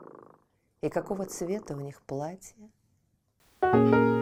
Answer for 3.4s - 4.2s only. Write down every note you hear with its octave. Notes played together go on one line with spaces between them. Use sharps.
F#4
A#2 A#3 C#4 G#4
A#4